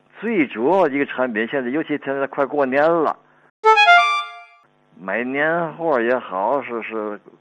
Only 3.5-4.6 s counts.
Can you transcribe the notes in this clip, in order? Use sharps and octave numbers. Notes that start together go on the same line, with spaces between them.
A4
G#5
F5
D6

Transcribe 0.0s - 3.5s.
最主要一个产品，现在尤其现在快过年了，